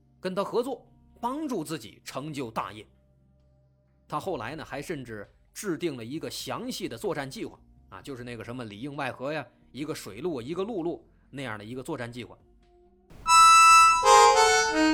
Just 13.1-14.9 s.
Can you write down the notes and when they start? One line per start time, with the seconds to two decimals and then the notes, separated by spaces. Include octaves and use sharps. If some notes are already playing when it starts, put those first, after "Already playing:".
13.28 B5 E6
14.05 G#4 A#4 C5
14.35 A4 F#5
14.71 D#4